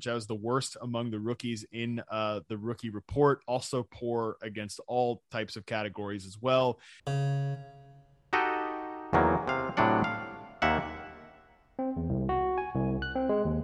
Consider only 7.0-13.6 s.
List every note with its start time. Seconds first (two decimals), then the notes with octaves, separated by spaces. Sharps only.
7.07 C#3
8.33 D#4 F#4 G4 A4 D#5
9.13 E2 D#3 F#3 A#3
9.48 C3 F5
9.77 A2 C3 F#3 D4 F#5
10.04 F5
10.62 D#2 A#3 E5 F#5
11.79 C4
11.96 E2
12.09 C2
12.29 F#4
12.58 G#5
12.75 C2
13.02 F#6
13.15 C4
13.29 G#3
13.45 D#2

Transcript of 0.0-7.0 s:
That was the worst among the rookies in uh, the rookie report. Also poor against all types of categories as well.